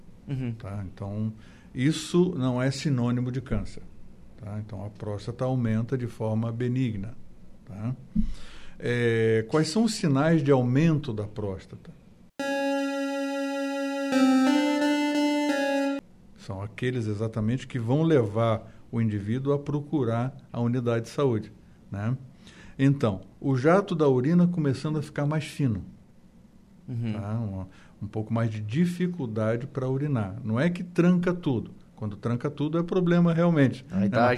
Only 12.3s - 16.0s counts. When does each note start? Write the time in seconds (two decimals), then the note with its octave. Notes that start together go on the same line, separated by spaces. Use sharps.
12.40 C#4
14.12 C4
14.47 D4
14.81 D4
15.15 D4
15.49 C#4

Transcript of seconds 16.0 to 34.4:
São aqueles exatamente que vão levar o indivíduo a procurar a unidade de saúde. Né? Então, o jato da urina começando a ficar mais fino. Uhum. Tá? Uma, um pouco mais de dificuldade para urinar. Não é que tranca tudo. Quando tranca tudo é problema realmente. Tá, né?